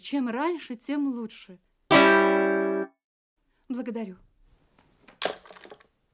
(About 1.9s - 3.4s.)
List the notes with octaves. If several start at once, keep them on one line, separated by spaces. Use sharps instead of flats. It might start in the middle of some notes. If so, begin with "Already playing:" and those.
G3 C#4 E4 G4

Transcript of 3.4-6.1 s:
Благодарю.